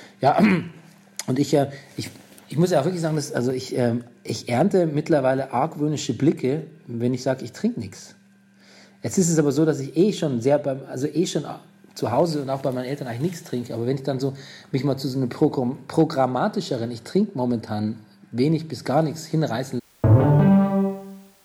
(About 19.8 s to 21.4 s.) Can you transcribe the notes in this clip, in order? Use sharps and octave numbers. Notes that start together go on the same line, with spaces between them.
A2
C3
D3
G3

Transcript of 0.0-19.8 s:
Ja, und ich, ja, ich, ich muss ja auch wirklich sagen, dass, also ich, ähm, ich ernte mittlerweile argwöhnische Blicke, wenn ich sage, ich trinke nichts. Jetzt ist es aber so, dass ich eh schon sehr beim, also eh schon zu Hause und auch bei meinen Eltern eigentlich nichts trinke. Aber wenn ich dann so mich mal zu so einem Programm, programmatischeren, ich trinke momentan wenig bis gar nichts hinreißen